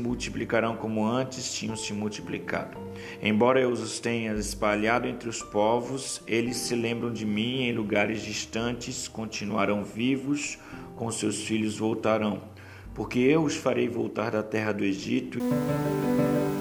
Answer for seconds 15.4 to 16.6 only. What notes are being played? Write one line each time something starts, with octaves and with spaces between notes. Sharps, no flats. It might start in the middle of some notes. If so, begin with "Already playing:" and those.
Already playing: B3
D3
D3
G3
B3
D3
G3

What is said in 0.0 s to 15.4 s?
multiplicarão como antes tinham se multiplicado. Embora eu os tenha espalhado entre os povos, eles se lembram de mim em lugares distantes, continuarão vivos, com seus filhos voltarão. Porque eu os farei voltar da terra do Egito